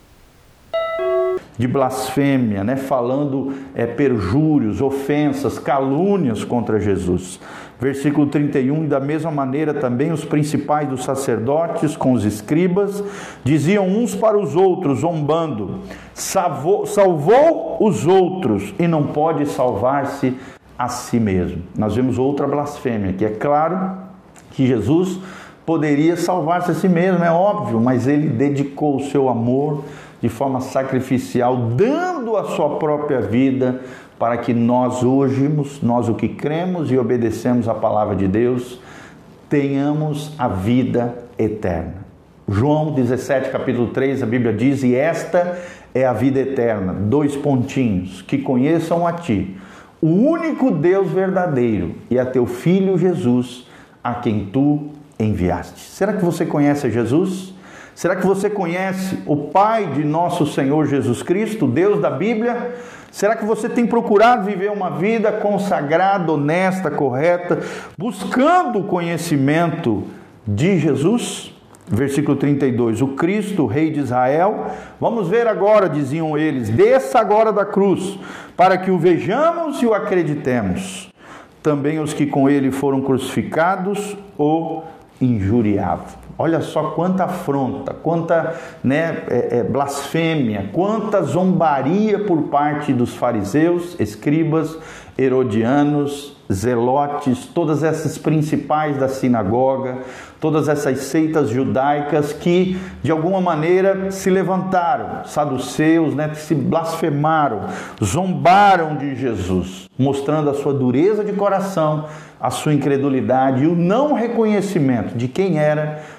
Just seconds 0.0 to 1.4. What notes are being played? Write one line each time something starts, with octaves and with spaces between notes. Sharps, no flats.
E5
F#4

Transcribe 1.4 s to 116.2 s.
de blasfêmia, né? falando é, perjúrios, ofensas, calúnias contra Jesus. Versículo 31, e da mesma maneira também os principais dos sacerdotes com os escribas diziam uns para os outros, zombando: salvou, salvou os outros e não pode salvar-se a si mesmo. Nós vemos outra blasfêmia, que é claro que Jesus poderia salvar-se a si mesmo, é óbvio, mas ele dedicou o seu amor de forma sacrificial, dando a sua própria vida para que nós hoje, nós o que cremos e obedecemos a palavra de Deus, tenhamos a vida eterna. João 17, capítulo 3, a Bíblia diz: E esta é a vida eterna, dois pontinhos, que conheçam a Ti, o único Deus verdadeiro, e a Teu Filho Jesus, a quem Tu enviaste. Será que você conhece Jesus? Será que você conhece o Pai de nosso Senhor Jesus Cristo, Deus da Bíblia? Será que você tem procurado viver uma vida consagrada, honesta, correta, buscando o conhecimento de Jesus? Versículo 32: O Cristo, Rei de Israel, vamos ver agora, diziam eles, desça agora da cruz, para que o vejamos e o acreditemos. Também os que com ele foram crucificados o injuriavam. Olha só quanta afronta, quanta né, é, é, blasfêmia, quanta zombaria por parte dos fariseus, escribas, herodianos, zelotes, todas essas principais da sinagoga, todas essas seitas judaicas que de alguma maneira se levantaram, saduceus, né, se blasfemaram, zombaram de Jesus, mostrando a sua dureza de coração, a sua incredulidade e o não reconhecimento de quem era